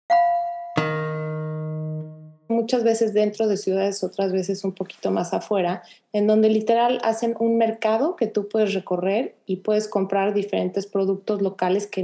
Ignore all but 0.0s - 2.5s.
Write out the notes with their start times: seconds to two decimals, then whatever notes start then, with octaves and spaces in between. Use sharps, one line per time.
0.10 F5 F#5 B5
0.77 D#3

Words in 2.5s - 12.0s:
muchas veces dentro de ciudades, otras veces un poquito más afuera, en donde literal hacen un mercado que tú puedes recorrer y puedes comprar diferentes productos locales que